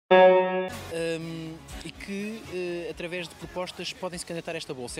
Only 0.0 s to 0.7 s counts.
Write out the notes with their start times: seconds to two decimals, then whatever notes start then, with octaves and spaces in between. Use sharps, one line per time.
0.11 F#3